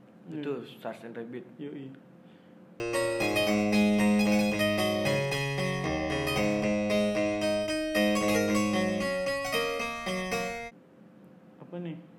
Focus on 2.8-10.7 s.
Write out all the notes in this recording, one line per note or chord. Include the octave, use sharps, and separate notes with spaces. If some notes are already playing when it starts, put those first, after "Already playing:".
Already playing: A#2
C#4 A#5
G#2 G#5
D#5
G#2 F#5
G#3 G#5
G#2 A#5
G#5
G#2
F#5
G#5
G#2
D#5
F#3 D#5
C#3 G#5
C#3 G#5
F#3
D#2
C#3
D#5
G#2 F#5
G#2
G#3
G#2
D#4
D#4
G#2 D#5
C#5
G#2
G#4
A#4
G#2
C#5
F#3
C#4
C#4
F#5
A#3 D#5
A#3
F#3
A#3 F#5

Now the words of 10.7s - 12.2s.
Apa nih?